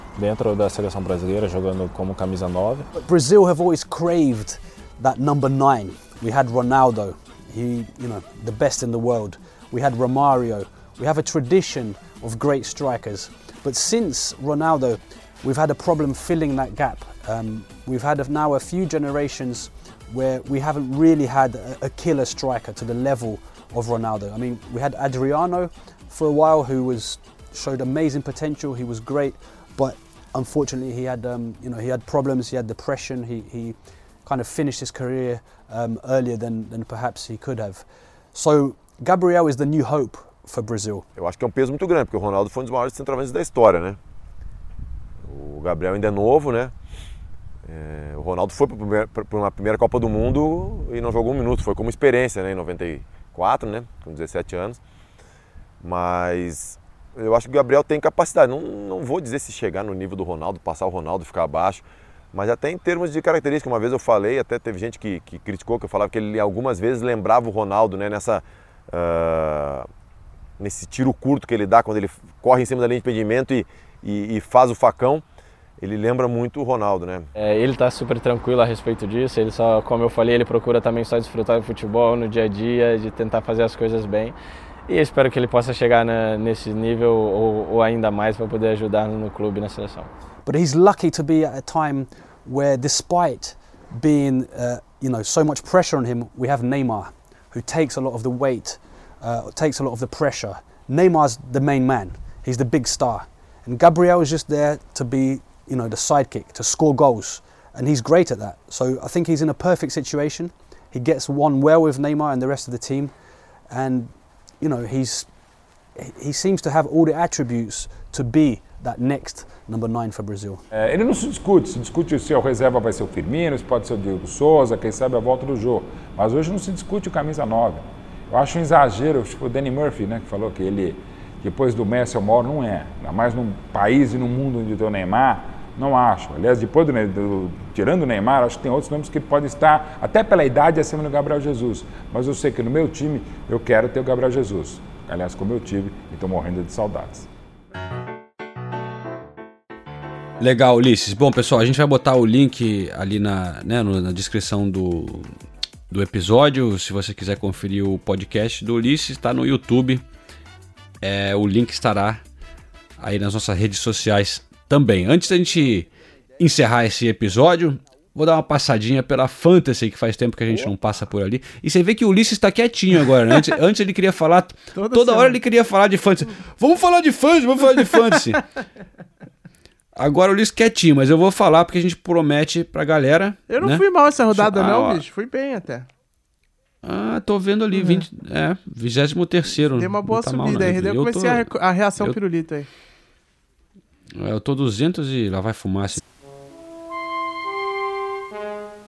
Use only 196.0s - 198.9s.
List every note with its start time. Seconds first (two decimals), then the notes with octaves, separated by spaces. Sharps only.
196.22 C#3
196.50 E4
196.90 C6
197.45 G4
198.32 G#3